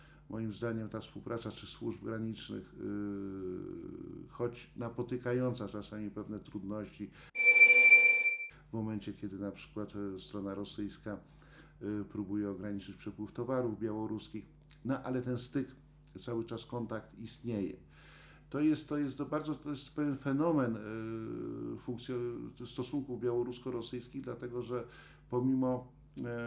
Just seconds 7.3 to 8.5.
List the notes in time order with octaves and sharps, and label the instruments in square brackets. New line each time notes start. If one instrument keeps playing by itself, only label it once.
[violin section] D7